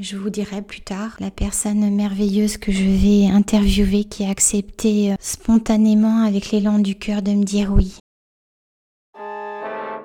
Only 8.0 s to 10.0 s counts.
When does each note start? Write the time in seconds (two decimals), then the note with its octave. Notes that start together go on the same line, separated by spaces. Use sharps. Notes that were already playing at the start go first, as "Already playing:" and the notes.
9.16 G#3 A5
9.60 D#2 C3 A3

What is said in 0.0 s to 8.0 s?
Je vous dirai plus tard la personne merveilleuse que je vais interviewer qui a accepté euh, spontanément avec l'élan du cœur de me dire oui.